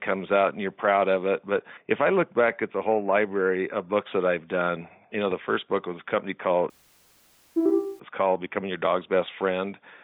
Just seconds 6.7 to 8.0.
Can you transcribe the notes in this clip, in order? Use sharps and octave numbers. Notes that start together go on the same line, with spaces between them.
E4
G4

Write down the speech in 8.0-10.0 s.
it's called becoming your dog's best friend